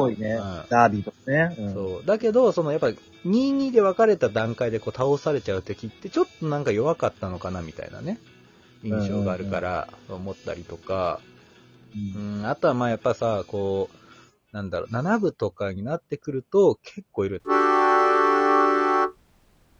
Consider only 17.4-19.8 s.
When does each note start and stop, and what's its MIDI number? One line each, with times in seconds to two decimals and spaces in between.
17.47 19.04 62
17.47 19.04 66
17.47 19.04 67
17.47 19.04 69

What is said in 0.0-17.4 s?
濃いね。うんダービーとかね。うんそう。だけど、そのやっぱり2-2で分かれた段階でこう倒されちゃう敵ってちょっとなんか弱かったのかなみたいなね、印象があるから思ったりとか、うんうん、あとはまあやっぱさ、こう、なんだろう、7部とかになってくると結構いる。